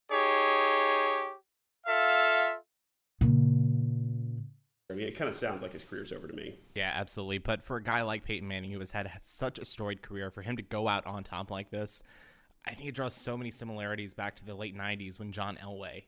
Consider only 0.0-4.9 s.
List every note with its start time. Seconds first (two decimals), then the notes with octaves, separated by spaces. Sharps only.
0.11 D#4 G4 G#4 C#5
1.86 F4 A4 E5 F5
3.21 A#2 C#3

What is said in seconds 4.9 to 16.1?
I mean, it kind of sounds like his career's over to me. Yeah, absolutely. But for a guy like Peyton Manning, who has had such a storied career, for him to go out on top like this, I think it draws so many similarities back to the late '90s when John Elway,